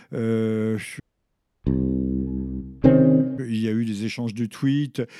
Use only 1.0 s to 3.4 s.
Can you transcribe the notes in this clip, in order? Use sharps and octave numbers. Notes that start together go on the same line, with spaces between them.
C2
C3 D#3 C4 C#4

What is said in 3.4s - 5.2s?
y a eu des échanges de tweets,